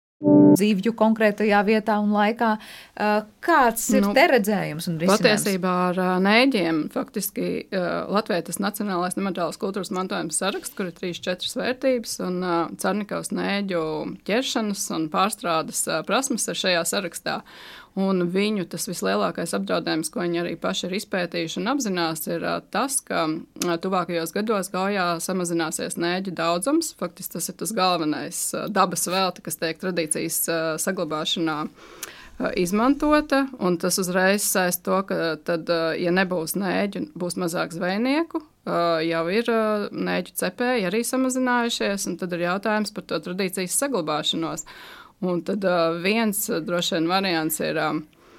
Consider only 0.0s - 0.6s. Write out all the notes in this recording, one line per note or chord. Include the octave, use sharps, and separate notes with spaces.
D2 C3 G3 D4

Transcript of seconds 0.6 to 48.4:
zivju konkrētajā vietā un laikā. Kāds ir nu, te redzējums un risinājums? Patiesībā ar nēģiem faktiski Latvijai tas Nacionālais nemateriālās kultūras mantojums saraksts, kur ir trīs, četras vērtības, un Carnikavas nēģu ķeršanas un pārstrādes prasmes ir šajā sarakstā. Un viņu tas vislielākais apdraudējums, ko viņi arī paši ir izpētījuši un apzinās, ir tas, ka tuvākajos gados gaujā samazināsies nēģu daudzums. Faktiski tas ir tas galvenais dabas velti, kas tiek tradīcijas saglabāšanā izmantota, tas uzreiz saist to, ka tad, ja nebūs nēģu, būs mazāk zvejnieku, jau ir nēģu cepēji arī samazinājušies, un tad ir jautājums par to tradīcijas saglabāšanos. Un tad uh, viens uh, droši vien variants ir um,